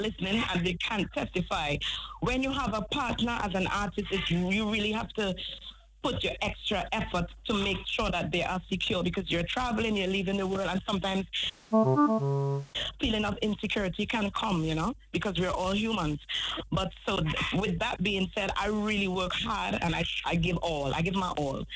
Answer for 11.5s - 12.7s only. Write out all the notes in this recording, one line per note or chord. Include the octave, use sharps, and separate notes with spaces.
A3
C3
D4
A3
C#3